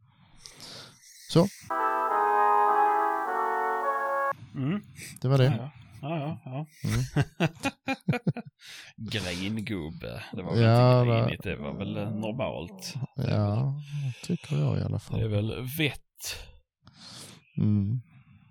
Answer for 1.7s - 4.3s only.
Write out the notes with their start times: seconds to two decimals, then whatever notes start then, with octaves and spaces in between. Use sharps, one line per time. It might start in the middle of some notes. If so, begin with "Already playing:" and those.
Already playing: B3 E4 G4
1.78 A4
2.07 G#3 B3 D#4 G#4
2.65 A3 C#4 E4 G4
3.24 A#3 C#4 F#4 A4
3.82 A3 C#4 F4 C#5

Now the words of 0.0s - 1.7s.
Så,